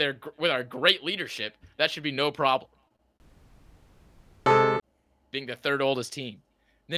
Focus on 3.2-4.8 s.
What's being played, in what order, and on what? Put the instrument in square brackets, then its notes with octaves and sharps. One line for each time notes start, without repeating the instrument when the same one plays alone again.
[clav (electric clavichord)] C3 G#3 [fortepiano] A4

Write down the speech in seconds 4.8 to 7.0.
Being the third oldest team. The